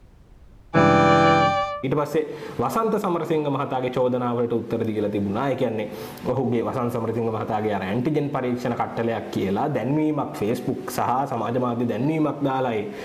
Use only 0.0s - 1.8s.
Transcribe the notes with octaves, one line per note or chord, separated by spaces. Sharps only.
G2 C#3 E3 G#3 D5 G5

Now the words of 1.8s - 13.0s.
ඊට පස්සේ වසන්ත සමරසිංහ මහතාගේ චෝදනාවලට උත්තර දීලා තිබුණා. ඒ කියන්නේ ඔහුගේ වසන්ත සමරසිංහ මහතාගේ අර ඇන්ටිජන් පරීක්ෂණ කට්ටලයක් කියලා දැන්වීමක් Facebook සහ සමාජ මාධ්‍ය දැන්වීමක් දාලායි